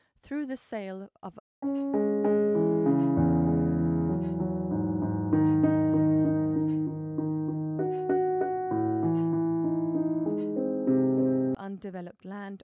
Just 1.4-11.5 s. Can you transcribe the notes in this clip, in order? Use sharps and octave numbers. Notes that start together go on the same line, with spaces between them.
C#4
G#3
G#3
E3
C#3
E2
G#3
E3
F#3
F#3
G#2
G#2
D#3
D#4
D#3
D#4
D#3
D#3
D#3
D#3
F#4
F#4
F#4
A2
E3
E3
D#4
D#4
G#3
C4
C3
C4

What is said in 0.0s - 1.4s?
through the sale of